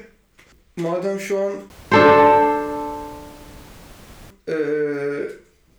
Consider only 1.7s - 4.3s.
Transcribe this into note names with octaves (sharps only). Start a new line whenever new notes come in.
D4 A4 C5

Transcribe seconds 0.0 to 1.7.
Madem şu an